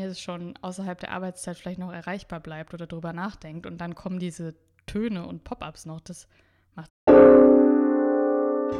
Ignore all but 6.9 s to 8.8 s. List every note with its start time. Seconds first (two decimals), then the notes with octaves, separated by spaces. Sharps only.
7.07 C4 D4 F#4 G#4 A4 C5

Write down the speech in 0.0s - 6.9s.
jetzt schon außerhalb der Arbeitszeit vielleicht noch erreichbar bleibt oder drüber nachdenkt und dann kommen diese Töne und Pop-ups noch, das macht